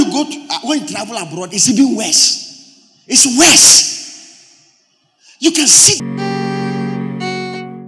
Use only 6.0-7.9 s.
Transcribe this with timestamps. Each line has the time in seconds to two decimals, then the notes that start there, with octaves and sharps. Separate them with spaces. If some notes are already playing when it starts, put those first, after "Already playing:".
Already playing: C#3 F#3 A#3
6.18 G4
7.20 F#4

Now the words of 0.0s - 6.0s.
you go to, uh, when you travel abroad, it's even worse. It's worse. You can see